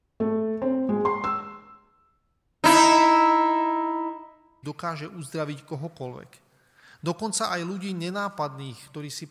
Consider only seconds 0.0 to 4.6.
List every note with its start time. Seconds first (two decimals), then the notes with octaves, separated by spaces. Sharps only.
0.20 A3
0.62 C4
0.89 G#3
1.05 C6
1.24 E6
2.64 D#4 E4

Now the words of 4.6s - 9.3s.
dokáže uzdraviť kohokoľvek. Dokonca aj ľudí nenápadných, ktorí si